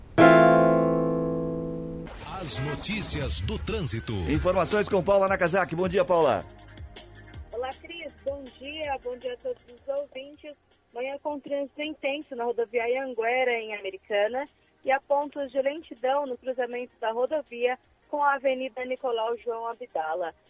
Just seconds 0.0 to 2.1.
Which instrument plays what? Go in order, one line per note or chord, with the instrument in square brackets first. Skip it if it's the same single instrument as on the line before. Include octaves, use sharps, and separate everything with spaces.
[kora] E3 A3 C4 F4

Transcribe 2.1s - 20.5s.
As notícias do trânsito. Informações com Paula Nakazaki. Bom dia, Paula. Olá, Cris. Bom dia. Bom dia a todos os ouvintes. Manhã com trânsito intenso na rodoviária Anguera, em Americana, e há pontos de lentidão no cruzamento da rodovia com a Avenida Nicolau João Abdala.